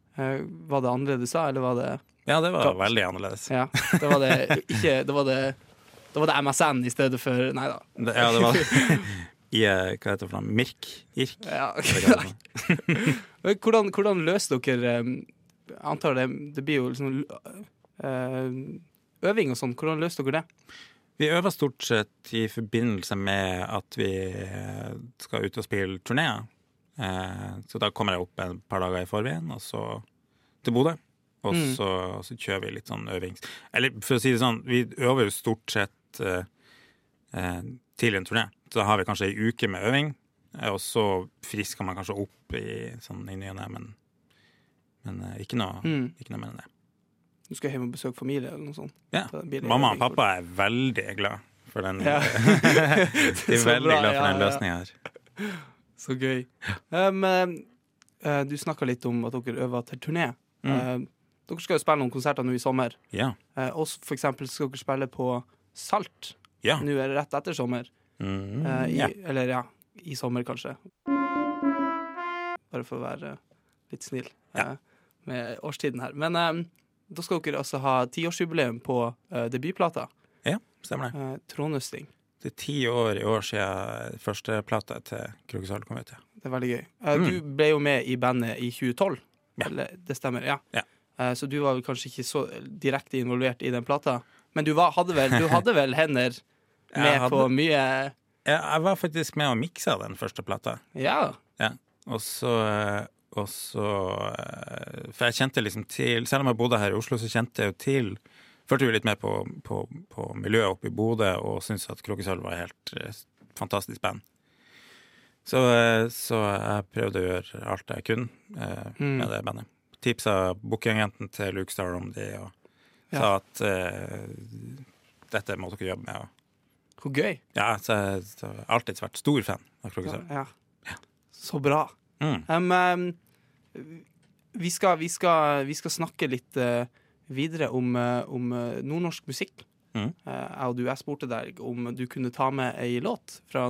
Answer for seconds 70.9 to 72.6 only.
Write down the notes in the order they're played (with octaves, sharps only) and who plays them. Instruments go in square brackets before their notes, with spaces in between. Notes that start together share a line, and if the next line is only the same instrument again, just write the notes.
[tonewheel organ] C#4 [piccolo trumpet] F4
[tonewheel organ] D4
[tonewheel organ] C#4 [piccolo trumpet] E4
[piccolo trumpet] F4